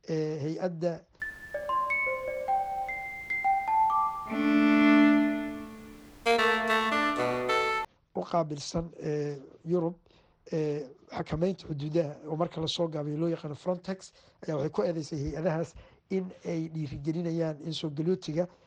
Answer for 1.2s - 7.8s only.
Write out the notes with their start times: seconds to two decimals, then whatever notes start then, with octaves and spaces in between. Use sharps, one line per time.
1.22 A6
1.54 D5
1.69 C6
1.90 C#7
2.07 C5
2.28 D5
2.48 G5
2.89 C7
3.30 C7
3.44 G5
3.68 A5
3.90 D6
4.28 A3 D4
6.26 A#3
6.39 A3
6.69 A3
6.92 D4
7.18 B2
7.49 A4